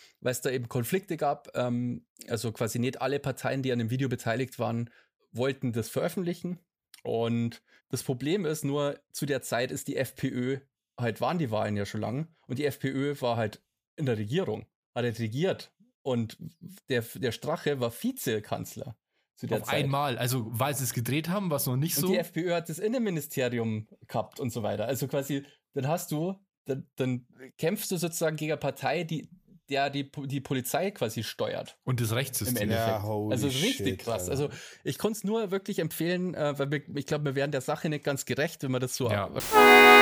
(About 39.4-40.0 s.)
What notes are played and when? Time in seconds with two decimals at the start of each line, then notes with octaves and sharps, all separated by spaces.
39.54 B3 D#4 F#4 G#4